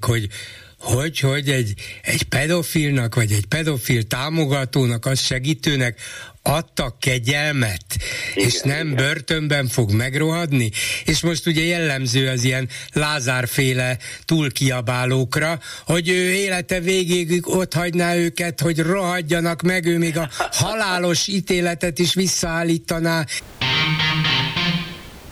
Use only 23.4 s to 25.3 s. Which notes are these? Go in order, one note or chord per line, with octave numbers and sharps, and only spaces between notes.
C3
D#3
D#3
D#3
C3
F3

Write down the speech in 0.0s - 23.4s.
hogy hogy, hogy egy, egy pedofilnak, vagy egy pedofil támogatónak, az segítőnek adtak kegyelmet, igen, és nem igen. börtönben fog megrohadni, és most ugye jellemző az ilyen lázárféle túlkiabálókra, hogy ő élete végéig ott hagyná őket, hogy rohadjanak meg, ő még a halálos ítéletet is visszaállítaná,